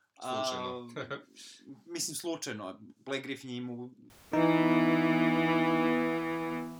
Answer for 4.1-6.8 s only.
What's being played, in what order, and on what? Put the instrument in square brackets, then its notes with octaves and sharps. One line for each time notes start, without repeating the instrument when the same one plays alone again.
[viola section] E3 B3 [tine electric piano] D#4